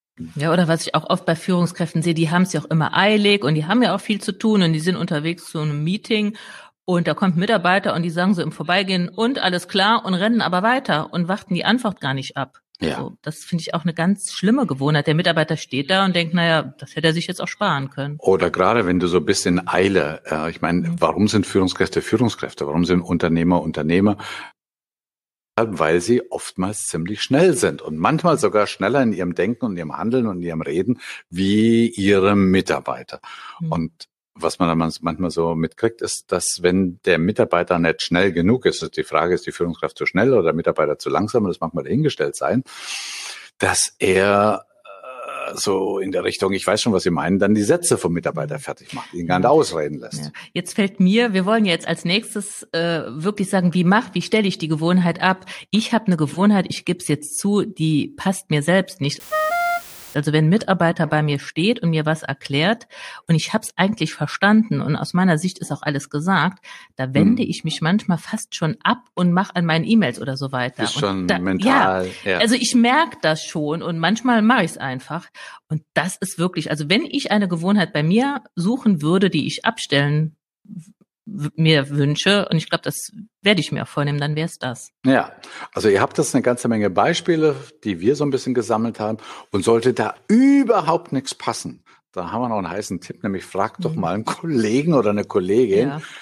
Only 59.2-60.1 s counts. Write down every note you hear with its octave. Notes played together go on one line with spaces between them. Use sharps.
D#5
F5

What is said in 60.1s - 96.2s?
Also wenn ein Mitarbeiter bei mir steht und mir was erklärt und ich habe es eigentlich verstanden und aus meiner Sicht ist auch alles gesagt, da wende hm. ich mich manchmal fast schon ab und mache an meinen E-Mails oder so weiter. Ist schon da, mental. Ja, ja, Also ich merke das schon und manchmal mache ich es einfach. Und das ist wirklich, also wenn ich eine Gewohnheit bei mir suchen würde, die ich abstellen mir wünsche, und ich glaube, das werde ich mir auch vornehmen, dann wäre es das. Ja, also ihr habt das eine ganze Menge Beispiele, die wir so ein bisschen gesammelt haben. Und sollte da überhaupt nichts passen, da haben wir noch einen heißen Tipp, nämlich frag doch mhm. mal einen Kollegen oder eine Kollegin, ja.